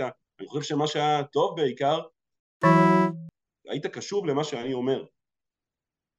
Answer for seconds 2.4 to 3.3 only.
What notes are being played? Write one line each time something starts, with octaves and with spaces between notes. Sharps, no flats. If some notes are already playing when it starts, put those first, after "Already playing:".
E3 F#3 E4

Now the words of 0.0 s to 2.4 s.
אני חושב שמה שהיה טוב בעיקר,